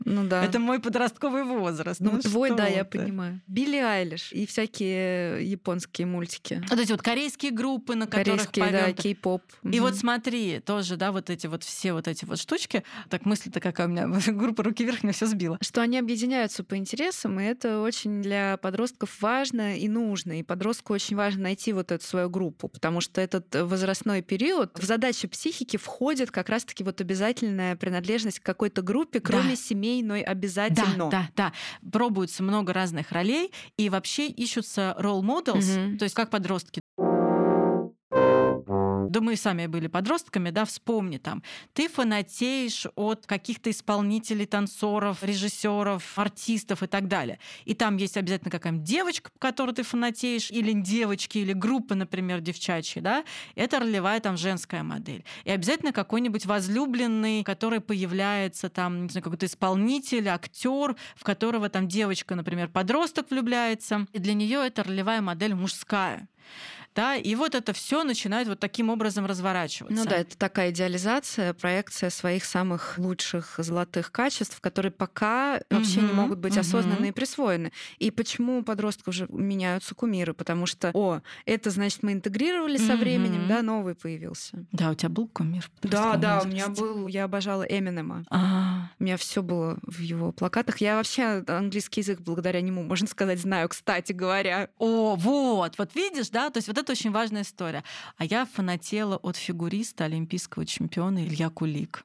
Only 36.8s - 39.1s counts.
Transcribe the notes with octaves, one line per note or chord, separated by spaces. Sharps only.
F3 F#3 A#3 D#4 G4
C2 G#2 C3 G3 A#4 C5
G2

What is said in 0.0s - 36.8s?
Ну да. Это мой подростковый возраст. Ну, ну твой, да, я понимаю. Билли Айлиш и всякие японские мультики. Вот эти вот корейские группы, на которых Корейские, да, кей-поп. И угу. вот смотри, тоже, да, вот эти вот все вот эти вот штучки. Так мысль-то какая у меня, группа руки вверх меня все сбила. Что они объединяются по интересам, и это очень для подростков важно и нужно. И подростку очень важно найти вот эту свою группу, потому что этот возрастной период в задачи психики входит как раз-таки вот обязательная принадлежность к какой-то группе, кроме да. семейной обязательно. Да, да, да. Пробуются много разных ролей, и вообще ищутся role models, угу. то есть как подростки.